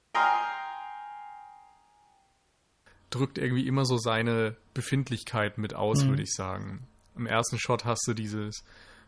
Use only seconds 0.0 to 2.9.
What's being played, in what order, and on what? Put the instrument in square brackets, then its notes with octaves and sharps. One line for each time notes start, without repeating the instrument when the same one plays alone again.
[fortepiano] G5 G#5 A#5 C6 D#6 F6